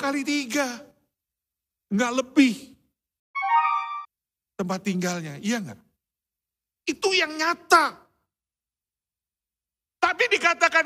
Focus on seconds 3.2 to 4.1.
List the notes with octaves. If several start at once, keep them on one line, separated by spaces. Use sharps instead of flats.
C#6
G5
A#5
D#6
D6